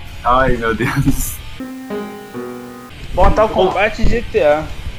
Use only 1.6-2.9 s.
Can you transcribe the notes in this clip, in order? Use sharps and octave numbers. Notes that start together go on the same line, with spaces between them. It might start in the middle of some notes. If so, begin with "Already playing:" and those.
Already playing: C4
G#3
B2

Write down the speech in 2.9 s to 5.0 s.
Mortal Kombat e GTA.